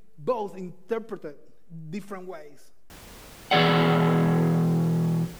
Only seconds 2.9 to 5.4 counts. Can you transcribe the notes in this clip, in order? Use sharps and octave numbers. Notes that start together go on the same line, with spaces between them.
B2 E3 G#4 D5 F#5